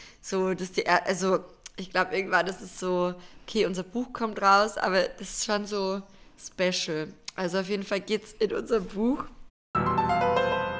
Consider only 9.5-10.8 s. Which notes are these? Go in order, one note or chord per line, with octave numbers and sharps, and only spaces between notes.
F1 E2 B2 G3 E6
C6
A5
F5
B4
C5
C5